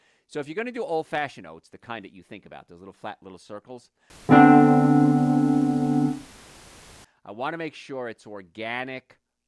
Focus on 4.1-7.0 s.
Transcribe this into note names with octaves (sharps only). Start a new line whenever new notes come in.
D3 B3 C4 D4